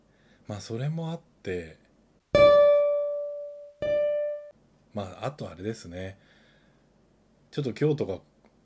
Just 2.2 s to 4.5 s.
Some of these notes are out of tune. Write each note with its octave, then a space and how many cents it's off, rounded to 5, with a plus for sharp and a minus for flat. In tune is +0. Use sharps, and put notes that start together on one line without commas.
D5 -15
D5 +10